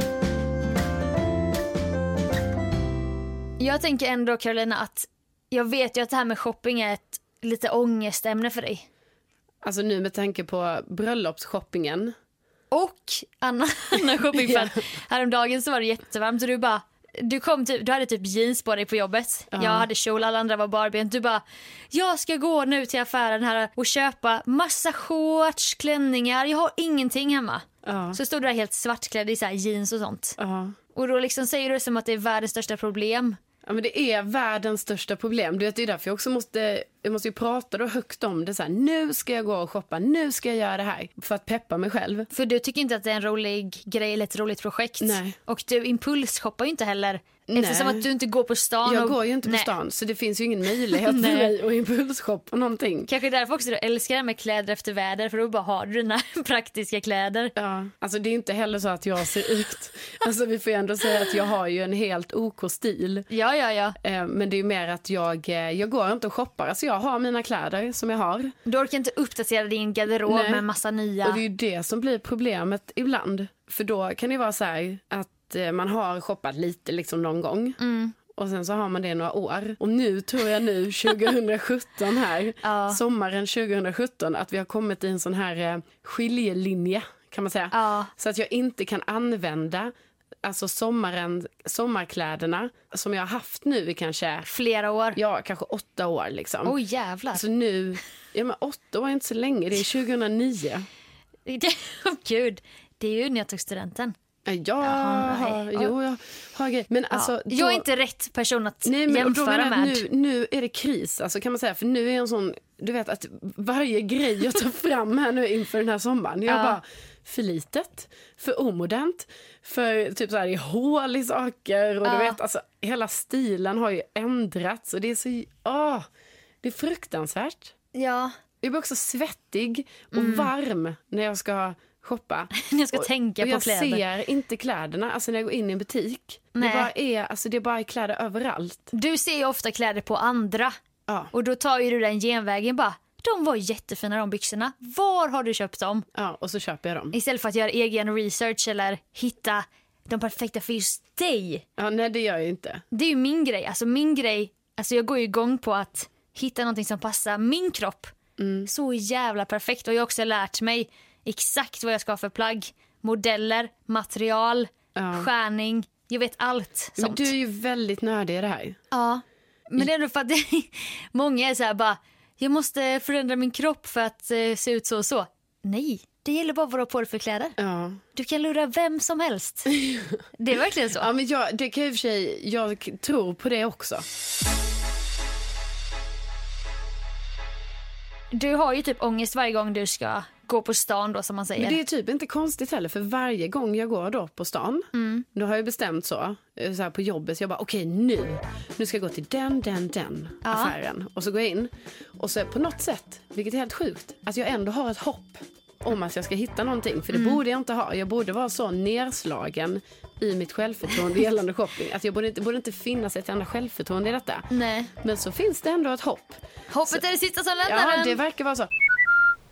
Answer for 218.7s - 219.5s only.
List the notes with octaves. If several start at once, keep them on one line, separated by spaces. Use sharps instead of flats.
E7
C#7
F#6
B6
F6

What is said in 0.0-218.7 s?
Jag tänker ändå Carolina att jag vet ju att det här med shopping är ett lite ångestämne för dig. Alltså nu med tanke på bröllopsshoppingen. Och annan, annan shopping för att häromdagen så var det jättevarmt och du bara du, kom typ, du hade typ jeans på dig på jobbet. Jag hade kjol, alla andra var barbent. Du bara, jag ska gå nu till affären här och köpa massa shorts, klänningar. Jag har ingenting hemma. Ja. Så stod du där helt svartklädd i så jeans och sånt. Ja. Och då liksom säger du det som att det är världens största problem. Ja, men det är världens största problem. Du vet, det är därför jag också måste, jag måste ju prata då högt om det. Så här, nu ska jag gå och shoppa, nu ska jag göra det här. För att peppa mig själv. För du tycker inte att det är en rolig grej eller ett roligt projekt. Nej. Och du impulsshoppar ju inte heller. Nej. Eftersom att du inte går på stan. Jag och... går ju inte på Nej. stan, så det finns ju ingen möjlighet för Nej. mig att impulsshoppa någonting. Kanske därför också du älskar det med kläder efter väder för då bara har du dina praktiska kläder. Ja, alltså det är inte heller så att jag ser ut... Alltså vi får ju ändå säga att jag har ju en helt OK stil. Ja, ja, ja. Eh, Men det är ju mer att jag, eh, jag går inte och shoppar. Alltså jag har mina kläder som jag har. Du orkar inte uppdatera din garderob Nej. med massa nya. Och det är ju det som blir problemet ibland. För då kan det vara så här att eh, man har shoppat lite liksom någon gång. Mm. Och sen så har man det några år. Och nu tror jag nu 2017 här, Ja. sommaren 2017, att vi har kommit i en sån här eh, skiljelinje kan man säga. Ja. Så att jag inte kan använda alltså sommaren, sommarkläderna som jag har haft nu i kanske, Flera år. ja, kanske åtta år liksom. Oj jävlar. Så nu, ja men åtta år är inte så länge, det är 2009. Åh gud. Det är ju när jag tog studenten. Ja, jag Jaha, har, jo, jag har grejer. Men alltså, ja. då, Jag är inte rätt person att nej, men, jämföra med. nu, nu är det kris, alltså, kan man säga. För nu är jag en sån, du vet att varje grej jag tar fram här nu inför den här sommaren, jag Ja. bara, för litet, för omodernt, för typ så här, det är hål i saker och du vet, alltså hela stilen har ju ändrats och det är så, åh, det är fruktansvärt. Ja, Jag blir också svettig och varm när jag ska shoppa. Jag ska Och- tänka och på jag kläder. ser inte kläderna alltså när jag går in i en butik. Nej. Det bara är, alltså det bara är kläder överallt. Du ser ju ofta kläder på andra. Ja. Och då tar ju du den genvägen bara. De var jättefina de byxorna. Var har du köpt dem? Ja, och så köper jag dem. Istället för att göra egen research eller hitta de perfekta för just dig. Ja, nej, det gör jag inte. Det är ju min grej. Alltså min grej, alltså jag går ju igång på att hitta någonting som passar min kropp. Mm. Så jävla perfekt. Och jag har också lärt mig exakt vad jag ska ha för plagg. Modeller, material, Ja. skärning. Jag vet allt Men sånt. du är ju väldigt nördig i det här. Ja, men det är ändå för att många är så här bara, jag måste förändra min kropp för att eh, se ut så och så. Nej, det gäller bara vad du har på dig för kläder. Ja. Du kan lura vem som helst. Det är verkligen så. Ja, men jag, det kan jag för sig, jag tror på det också. Du har ju typ ångest varje gång du ska gå på stan då som man säger. Men det är typ inte konstigt heller, för varje gång jag går då på stan, Mm. då har jag bestämt så, eh, så här på jobbet, så jag bara okej nu, nu ska jag gå till den, den, den Ja. affären. Och så går jag in, och så på något sätt, vilket är helt sjukt, att jag ändå har ett hopp om att jag ska hitta någonting. För det Mm. borde jag inte ha. Jag borde vara så nerslagen i mitt självförtroende gällande shopping. Att jag borde inte, borde inte finnas ett enda självförtroende i detta. Nej. Men så finns det ändå ett hopp. Hoppet är det sista som lämnar Ja, det verkar vara så.